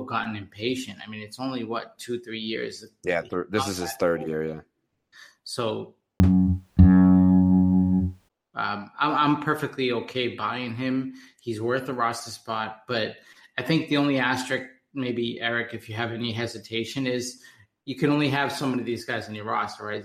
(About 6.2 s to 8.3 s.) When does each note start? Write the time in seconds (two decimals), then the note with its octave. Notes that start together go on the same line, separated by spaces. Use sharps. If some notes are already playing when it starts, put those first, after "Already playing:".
Already playing: F#2
6.79 F#2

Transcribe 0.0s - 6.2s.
gotten impatient. I mean, it's only what two three years. yeah, th- this is his third year. Yeah. So